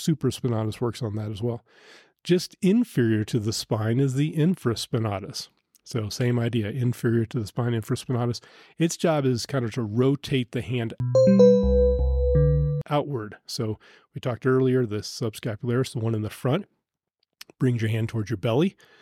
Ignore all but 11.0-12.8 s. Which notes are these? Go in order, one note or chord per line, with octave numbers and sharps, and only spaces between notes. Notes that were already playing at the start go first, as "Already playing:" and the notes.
Already playing: B2
C5
G3
B4
C2
C2
D3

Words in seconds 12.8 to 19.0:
outward. So we talked earlier, the subscapularis, the one in the front, brings your hand towards your belly.